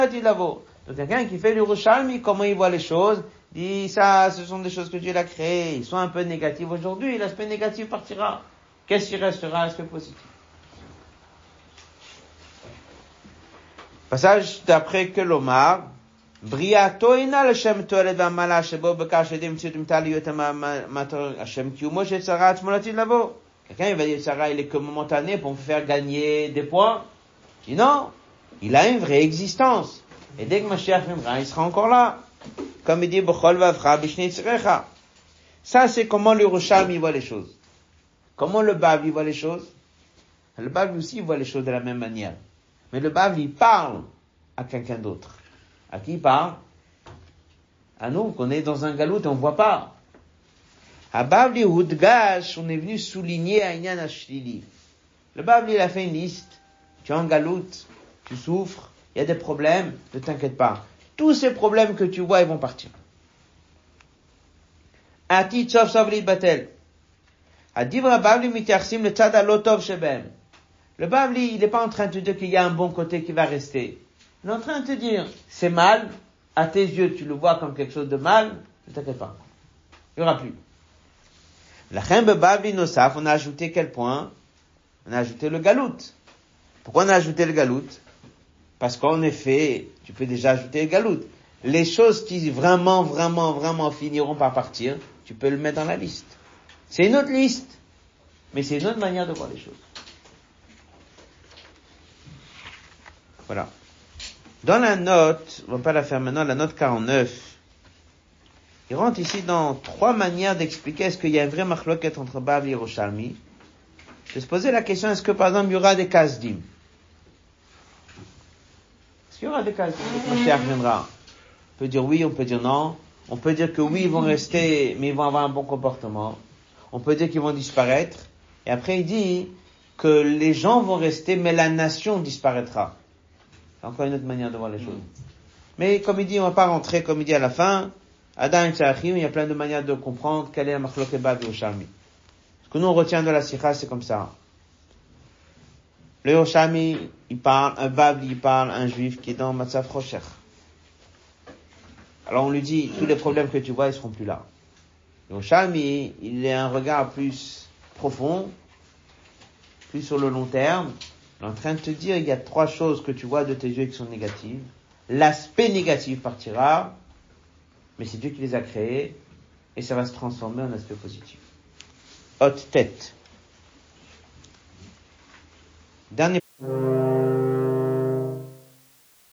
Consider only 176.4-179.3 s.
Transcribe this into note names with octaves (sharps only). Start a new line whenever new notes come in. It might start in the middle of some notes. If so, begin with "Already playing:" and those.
C3 D#3